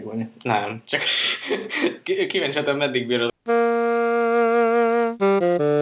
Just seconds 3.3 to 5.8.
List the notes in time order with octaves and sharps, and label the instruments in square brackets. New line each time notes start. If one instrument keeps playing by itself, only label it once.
[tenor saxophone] A#3
G3
F3
D3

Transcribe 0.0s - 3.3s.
mondani? Nem, csak kíváncsi meddig bírod